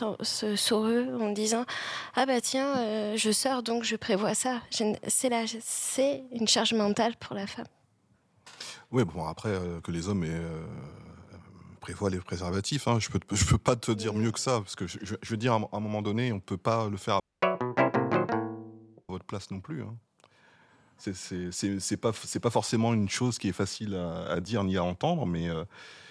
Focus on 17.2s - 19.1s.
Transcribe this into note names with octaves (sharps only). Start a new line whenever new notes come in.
F#3 B4 C#5 D5 E5
B2
C3 G3 C#4 E4 A#4 C5
A2 C3 A#3
A#2 D#3 F#3 C5
A2 A#3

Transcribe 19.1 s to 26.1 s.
votre place non plus. Hein c'est pas c'est pas forcément une chose qui est facile à, dire ni à entendre, mais euh,